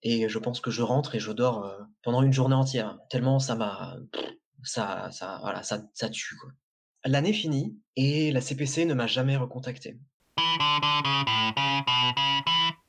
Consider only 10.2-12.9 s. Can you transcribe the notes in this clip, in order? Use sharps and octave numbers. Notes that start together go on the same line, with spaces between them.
E3
D3
D3
C#3
A2
C#3
B2
C#3
E3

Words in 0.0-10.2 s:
Et je pense que je rentre et je dors pendant une journée entière. Tellement ça m'a ça, ça, voilà, ça, ça tue. L'année finie et la CPC ne m'a jamais recontacté.